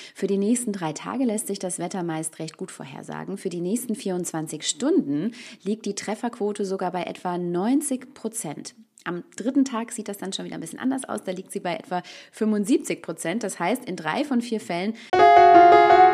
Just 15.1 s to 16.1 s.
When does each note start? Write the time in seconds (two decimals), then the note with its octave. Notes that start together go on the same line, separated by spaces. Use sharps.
15.13 F#4
15.19 G#4 F5
15.37 F#4
15.54 F4
15.72 G#4
15.90 F#4 F5
15.98 F#5